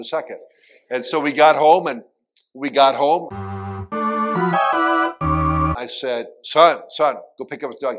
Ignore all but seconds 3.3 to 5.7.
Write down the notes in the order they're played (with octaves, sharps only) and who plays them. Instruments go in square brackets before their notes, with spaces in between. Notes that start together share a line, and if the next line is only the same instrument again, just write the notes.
[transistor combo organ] G2
A3 D4
F3 F#3 B5
C#5 D#5 E5 G5 G#5
E4 B4 D5 F#5
D#2 C#4 D6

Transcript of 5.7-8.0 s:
I said, Son, son, go pick up his dog.